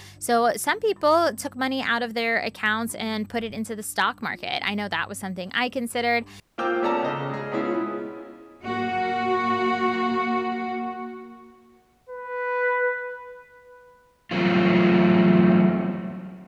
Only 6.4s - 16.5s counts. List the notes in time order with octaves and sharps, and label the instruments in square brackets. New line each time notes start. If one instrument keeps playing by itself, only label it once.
[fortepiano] A#3 F4 C5 G5 D6 E6
B3 C#4 A4 D5 A5 A#5
C#3 D#5
G#3 G#4
G#3 B3 C#4 E4 F4
[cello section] A#3 F#4
[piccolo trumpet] B4
[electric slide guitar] E3 F#3 G3 A3 C4 F4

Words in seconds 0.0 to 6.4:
So, some people took money out of their accounts and put it into the stock market. I know that was something I considered.